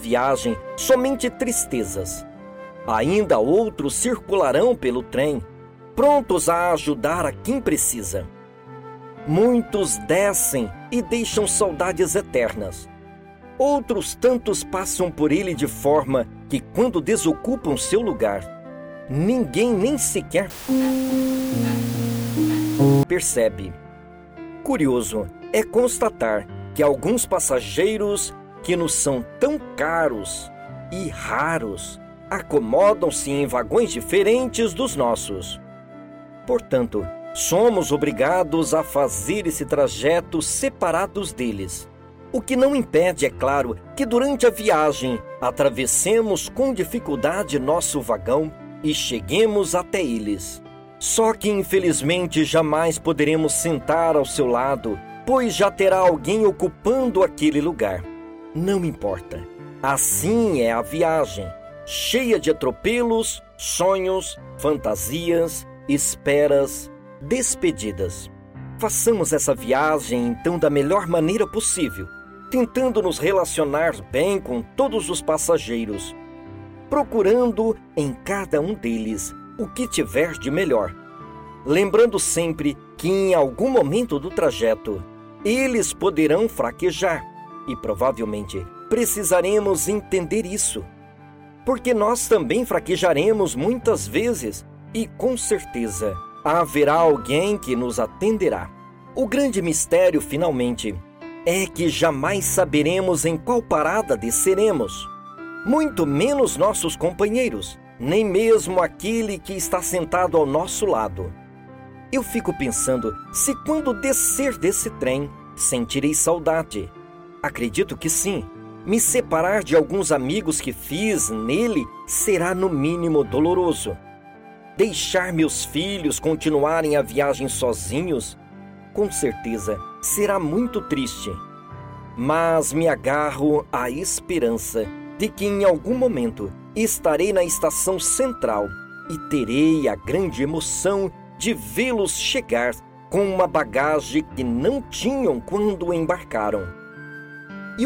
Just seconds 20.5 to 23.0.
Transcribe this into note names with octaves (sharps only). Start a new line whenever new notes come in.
C4
C4
A#2
A#2
D#4
C#3